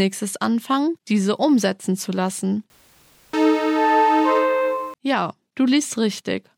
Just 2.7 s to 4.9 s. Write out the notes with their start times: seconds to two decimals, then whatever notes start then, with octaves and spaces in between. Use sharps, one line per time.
3.33 D#4 A4
3.71 A5
4.25 C5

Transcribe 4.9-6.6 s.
Ja, Du liest richtig.